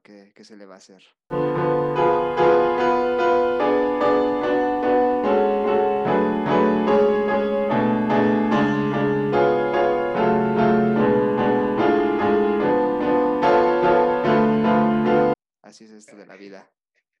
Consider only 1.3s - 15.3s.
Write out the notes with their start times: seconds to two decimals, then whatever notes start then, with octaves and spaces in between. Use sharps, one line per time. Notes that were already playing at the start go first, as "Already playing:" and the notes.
Already playing: D3 F3 B3
1.55 D3 F3 B3
1.96 F3 B3 F4 G#4 B4
2.37 F3 B3 F4 G#4 B4
2.78 B3 F4 B4
3.19 B3 F4 B4
3.60 B3 D4 G#4 D5
4.01 B3 D4 G#4 D5
4.41 B3 D4 F#4
4.83 B3 D4 F#4
5.23 G#3 C#4 F#4 A4
5.64 G#3 C#4 F#4 A4
6.05 F#3 A3 D4 G#4 B4
6.46 F#3 A3 D4 G#4 B4
6.87 G#3 C#4 G#4 C#5
7.28 G#3 C#4 G#4 C#5
7.69 B2 A3 D4 G#4
8.09 B2 A3 D4 G#4
8.51 C#3 G#3 D4
8.91 C#3 G#3 D4
9.32 B3 F4 G#4 C#5
9.73 B3 F4 G#4 C#5
10.14 C#3 F#3 A3 F4 A4
10.55 C#3 F#3 A3 F4 A4
10.96 B2 G#3 B3 D4
11.37 B2 G#3 B3 D4
11.78 A2 G#3 D4 F4 G#4
12.19 A2 G#3 D4 F4 G#4
12.60 F3 B3 D4
13.00 F3 B3 D4
13.42 F3 B3 F4 A4 C#5
13.82 F3 B3 F4 A4 C#5
14.24 D3 F3 A3 F4 B4
14.64 D3 F3 A3 F4 B4
15.05 D3 F3 B3 F4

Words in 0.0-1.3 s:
¿qué, qué se le va a hacer?